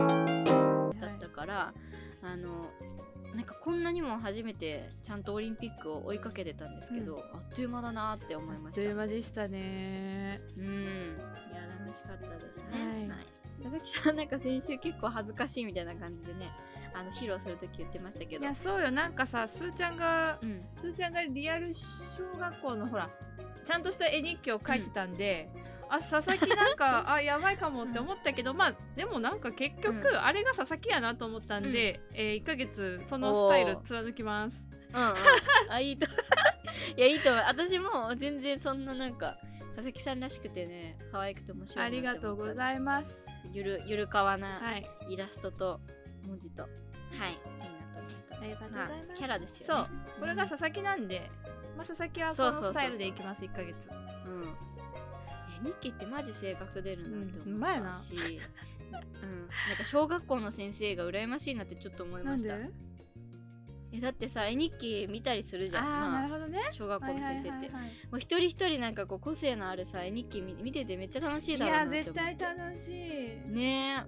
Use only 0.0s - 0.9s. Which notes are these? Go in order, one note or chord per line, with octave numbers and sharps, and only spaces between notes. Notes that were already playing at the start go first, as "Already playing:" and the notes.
Already playing: E3 A3 C#4
G5
F5
D#3 G3 C4 D#5